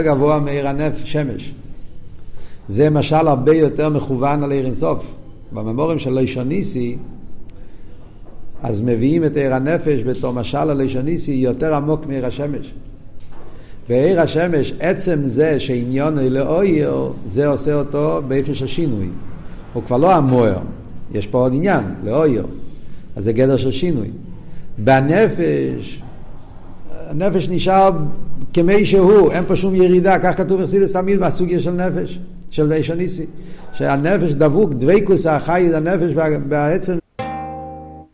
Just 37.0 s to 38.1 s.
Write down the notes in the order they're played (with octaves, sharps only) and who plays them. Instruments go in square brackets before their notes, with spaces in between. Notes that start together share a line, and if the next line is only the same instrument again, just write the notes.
[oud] D#2 C4